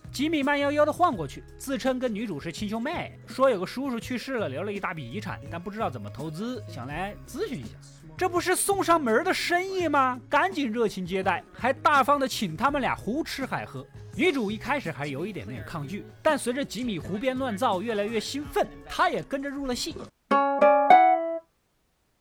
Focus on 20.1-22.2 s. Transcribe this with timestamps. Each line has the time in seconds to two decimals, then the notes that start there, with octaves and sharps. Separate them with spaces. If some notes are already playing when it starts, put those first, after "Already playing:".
20.31 C#4 C#5
20.61 C#4 D5
20.90 E4 F#5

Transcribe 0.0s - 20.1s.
吉米慢悠悠地晃过去，自称跟女主是亲兄妹，说有个叔叔去世了，留了一大笔遗产，但不知道怎么投资，想来咨询一下。这不是送上门的生意吗？赶紧热情接待，还大方的请他们俩胡吃海喝。女主一开始还有一点点抗拒，但随着吉米胡编乱造，越来越兴奋，她也跟着入了戏。